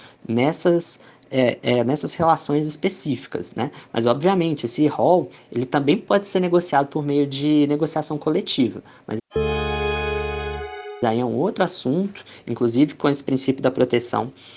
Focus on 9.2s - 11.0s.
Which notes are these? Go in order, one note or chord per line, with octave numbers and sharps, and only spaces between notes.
D2 F4 G#4 A4 D#5 F#5 G#5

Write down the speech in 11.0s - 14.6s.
aí é um outro assunto, inclusive com esse princípio da proteção,